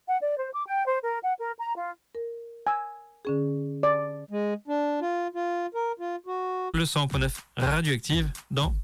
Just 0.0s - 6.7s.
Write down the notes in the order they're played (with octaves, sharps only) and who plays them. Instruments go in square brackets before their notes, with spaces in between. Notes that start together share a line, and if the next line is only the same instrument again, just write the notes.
[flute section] F#5
D5
C5
D6
G5
C5
A#4
F#5
A#4
A#5
F4
[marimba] A#4
[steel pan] G#5 E6
[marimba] D3 C#4 G#4
[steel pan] D5
[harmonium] G#3
D4
F4
F4
A#4
F4
F#4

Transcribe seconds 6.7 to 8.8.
le 100.9 Radioactive dans